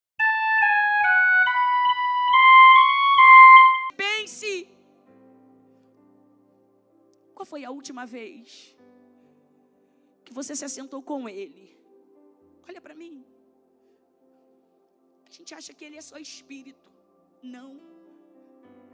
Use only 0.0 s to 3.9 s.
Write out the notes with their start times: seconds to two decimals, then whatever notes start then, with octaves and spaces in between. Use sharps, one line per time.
0.19 A5
0.61 G#5
1.04 F#5
1.46 B5
1.89 B5
2.33 C6
2.76 C#6
3.18 C6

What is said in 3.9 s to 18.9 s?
pense. Qual foi a última vez que você se assentou com ele? Olha para mim. A gente acha que ele é só espírito. Não.